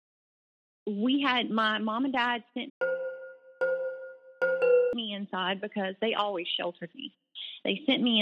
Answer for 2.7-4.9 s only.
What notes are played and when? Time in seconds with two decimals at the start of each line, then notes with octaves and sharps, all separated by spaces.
2.81 C5
3.61 C5
4.42 C5
4.62 B4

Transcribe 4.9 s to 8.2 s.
me inside because they always sheltered me they sent me